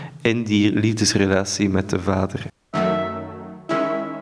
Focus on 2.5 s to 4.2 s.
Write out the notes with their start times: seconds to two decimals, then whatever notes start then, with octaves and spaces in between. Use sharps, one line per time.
2.74 F#2 D#3 F#3 A3 E5
3.69 D#3 G#3 C#4 E4 E5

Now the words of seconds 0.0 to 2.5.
in die liefdesrelatie met de Vader.